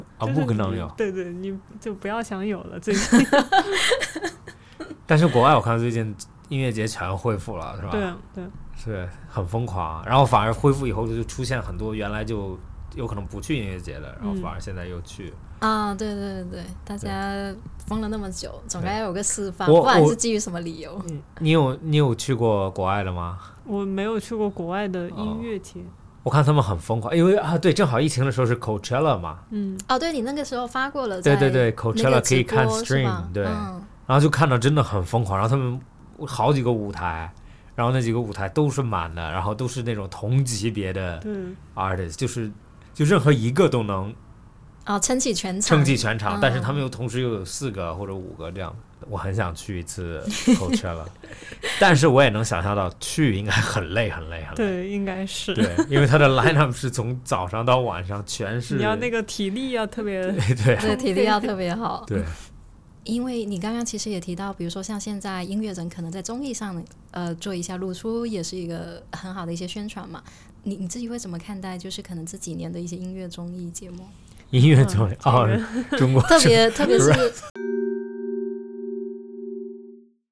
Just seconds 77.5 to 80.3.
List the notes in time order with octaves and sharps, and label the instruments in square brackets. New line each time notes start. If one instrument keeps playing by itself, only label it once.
[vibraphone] A#3 F#4 G4